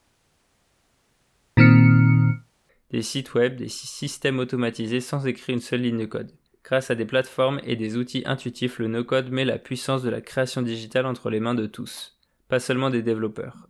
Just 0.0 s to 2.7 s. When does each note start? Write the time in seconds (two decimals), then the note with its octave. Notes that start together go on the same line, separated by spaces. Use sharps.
1.57 A#2 D#3 C4 F6 C#7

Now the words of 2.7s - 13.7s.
des sites web, des systèmes automatisés sans écrire une seule ligne de code. Grâce à des plateformes et des outils intuitifs, le no-code met la puissance de la création digitale entre les mains de tous, pas seulement des développeurs.